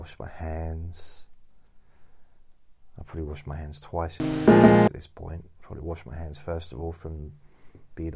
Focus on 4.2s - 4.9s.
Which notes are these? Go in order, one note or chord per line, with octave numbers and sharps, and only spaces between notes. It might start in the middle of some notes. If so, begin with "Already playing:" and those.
Already playing: C3 D#3
A#2 F3 G#3
G#3